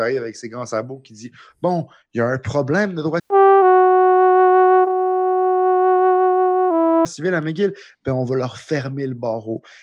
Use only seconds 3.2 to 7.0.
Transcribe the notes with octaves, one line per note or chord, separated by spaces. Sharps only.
G4
F#4
F#4
E4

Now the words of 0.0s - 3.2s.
arrive avec ses grands sabots qui dit Bon, il y a un problème de droit